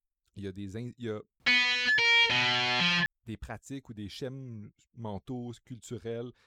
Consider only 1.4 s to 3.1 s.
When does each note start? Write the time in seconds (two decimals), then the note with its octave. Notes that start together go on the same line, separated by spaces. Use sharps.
1.47 B3
1.99 A#4
2.30 B2
2.79 F3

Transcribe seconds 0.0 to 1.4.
il y a des il y a